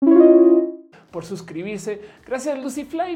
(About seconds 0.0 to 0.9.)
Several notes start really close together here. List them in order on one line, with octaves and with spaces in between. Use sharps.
C#4 E4 C#5 F4 D#5